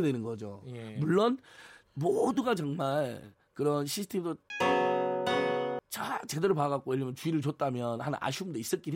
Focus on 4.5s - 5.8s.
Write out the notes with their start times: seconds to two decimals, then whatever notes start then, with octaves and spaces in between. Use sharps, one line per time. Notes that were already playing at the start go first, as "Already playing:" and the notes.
Already playing: G#5
4.60 C#3 F#3 B3
5.26 C#3 F#3 B3 F#5